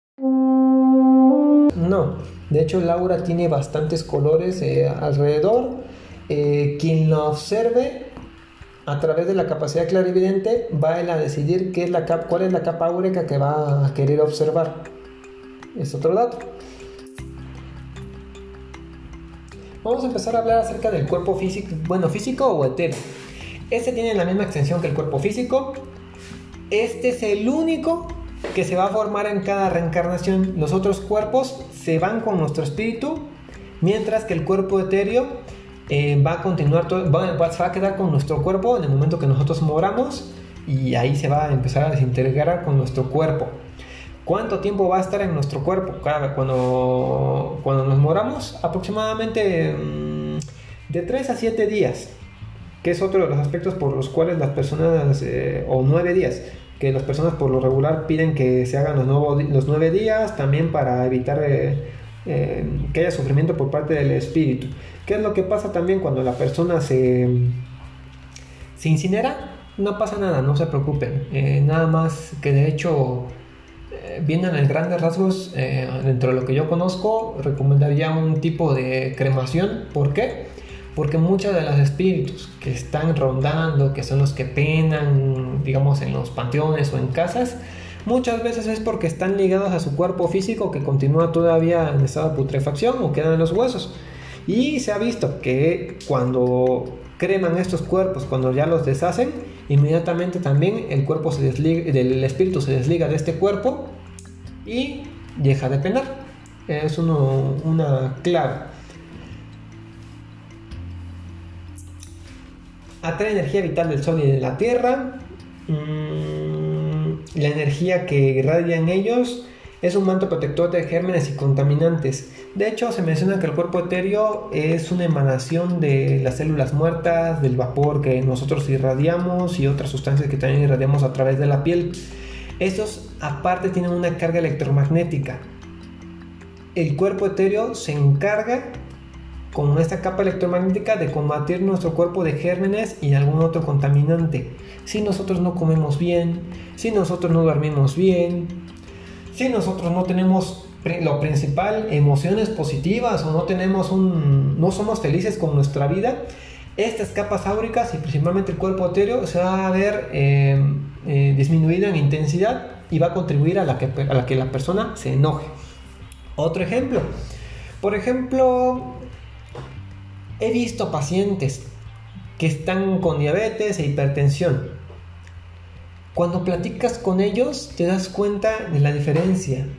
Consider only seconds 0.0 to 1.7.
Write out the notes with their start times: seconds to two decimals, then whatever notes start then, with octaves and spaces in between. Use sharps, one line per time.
0.21 C4
1.31 D4